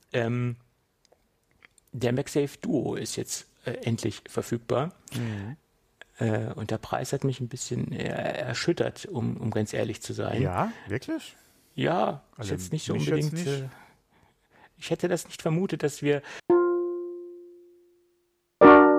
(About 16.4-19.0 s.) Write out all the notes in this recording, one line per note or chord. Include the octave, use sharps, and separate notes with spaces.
F4
D4 F#4 A#4 D5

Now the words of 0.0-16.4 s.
Ähm, der MagSafe Duo ist jetzt äh, endlich verfügbar. Äh, und der Preis hat mich ein bisschen äh, erschüttert, um, um ganz ehrlich zu sein. Ja, wirklich? Ja, ist Also jetzt nicht so unbedingt. nicht. Äh, ich hätte das nicht vermutet, dass wir